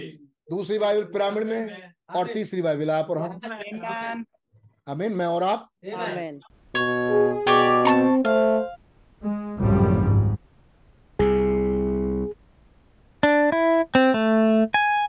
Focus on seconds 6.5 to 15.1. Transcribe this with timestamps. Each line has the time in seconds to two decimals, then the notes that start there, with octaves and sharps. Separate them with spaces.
6.75 B2 C#5
7.10 G#4
7.47 B2 G4 C#5 D5
7.85 C4 A5 A#5 C#6
8.25 A3 C5 F5
9.23 G#3
9.59 G#1 C#2 F#2 A2 F3 G3
10.04 G#2
11.19 C2 C3 G#4
13.23 D4
13.52 E4
13.95 C4
14.14 A3
14.74 G#5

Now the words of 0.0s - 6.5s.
दूसरी बाइबल पिरामिड में और तीसरी बाइबल आप और हम। अमीन मैं और आप।